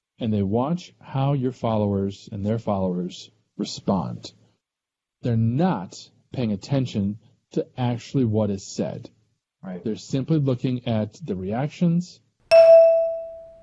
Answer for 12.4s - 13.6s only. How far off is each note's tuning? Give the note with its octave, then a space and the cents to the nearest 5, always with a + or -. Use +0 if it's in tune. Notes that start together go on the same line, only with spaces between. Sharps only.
E5 +0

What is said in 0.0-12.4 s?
and they watch how your followers and their followers respond. They're not paying attention to actually what is said. Right. They're simply looking at the reactions,